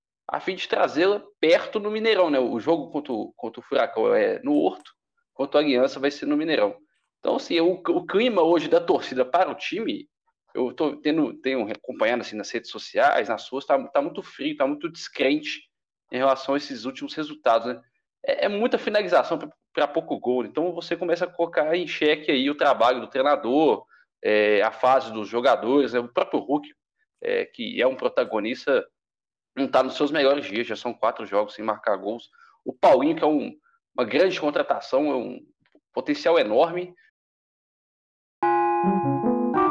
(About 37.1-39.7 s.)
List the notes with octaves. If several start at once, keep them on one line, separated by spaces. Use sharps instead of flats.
F4 G#5
F#3 G3
C3 C#4
A3 B3
D#4 F4 F#4 G5 D6